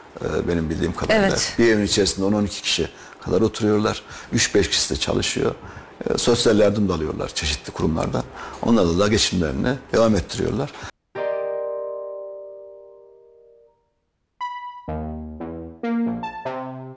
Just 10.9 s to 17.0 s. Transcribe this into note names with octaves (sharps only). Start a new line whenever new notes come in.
G4 A#4 C5 D5 D#5 C6
B5
D#2
E2
A#3
A#1
A5
C3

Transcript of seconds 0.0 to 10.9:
e, benim bildiğim kadarıyla. Evet. Bir evin içerisinde 10-12 kişi kadar oturuyorlar. 3-5 kişi de çalışıyor. E, sosyal yardım da alıyorlar çeşitli kurumlardan. Onlarla da geçimlerini devam ettiriyorlar.